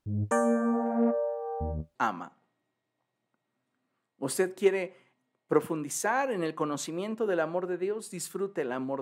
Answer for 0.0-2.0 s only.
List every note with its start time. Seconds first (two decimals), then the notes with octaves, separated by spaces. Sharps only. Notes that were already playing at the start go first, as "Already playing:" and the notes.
0.06 G#2
0.31 A#3 A#4 D5 G5
1.60 D#2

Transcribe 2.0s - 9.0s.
ama. Usted quiere profundizar en el conocimiento del amor de Dios, disfrute el amor